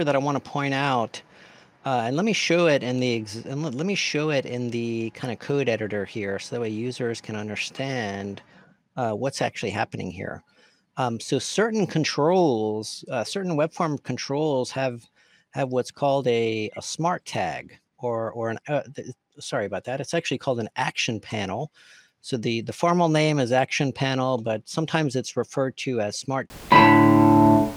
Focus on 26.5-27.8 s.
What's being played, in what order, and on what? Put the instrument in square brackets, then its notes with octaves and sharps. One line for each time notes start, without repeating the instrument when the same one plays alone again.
[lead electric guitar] A2 D3 [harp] B5 E7